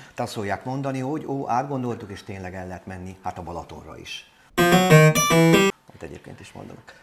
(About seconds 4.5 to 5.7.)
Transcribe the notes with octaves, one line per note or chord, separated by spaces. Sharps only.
F3
F#3
D#3
D5
E3
G3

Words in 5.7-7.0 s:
amit egyébként is mondanak.